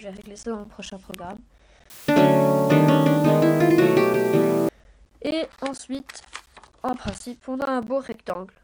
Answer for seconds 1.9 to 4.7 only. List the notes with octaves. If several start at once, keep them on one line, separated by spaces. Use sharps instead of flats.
D4
D3 F#3 A3 C#4
D#3 G3 B3 D4
C#4
D4
D#3 G#3 B3 D#4
E4
F4
F4
B2 F#3 A3 F#4
G4
G4
E3 G3 B3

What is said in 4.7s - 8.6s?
Et ensuite, en principe, on a un beau rectangle.